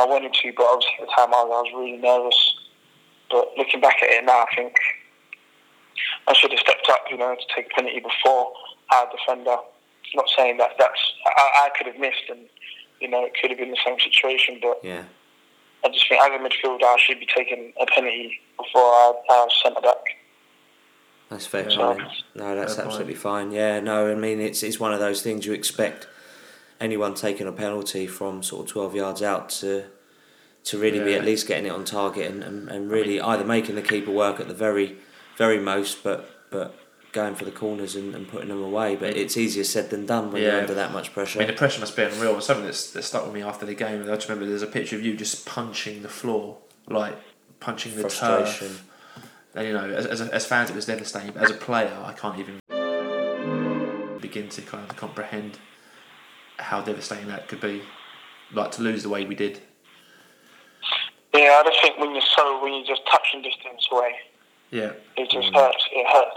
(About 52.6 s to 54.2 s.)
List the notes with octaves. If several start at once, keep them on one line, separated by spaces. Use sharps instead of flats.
F3 G#3 C4 D5
D5
D#3 G#3 B3 D4 C5